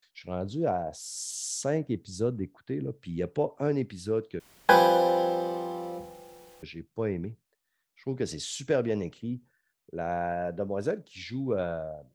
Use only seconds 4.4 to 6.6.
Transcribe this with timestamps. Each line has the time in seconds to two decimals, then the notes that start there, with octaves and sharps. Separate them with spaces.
4.69 F3 G3 C4 B4 G5 G#5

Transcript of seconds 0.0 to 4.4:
Je suis rendu à cinq épisodes d'écouter, puis il n'y a pas un épisode que